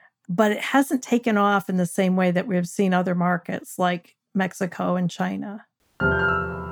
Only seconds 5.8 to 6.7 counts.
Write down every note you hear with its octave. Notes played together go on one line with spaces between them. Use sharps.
E2 C3 F3 C4 F6
G6
F6
E6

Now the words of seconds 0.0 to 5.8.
but it hasn't taken off in the same way that we've seen other markets like Mexico and China.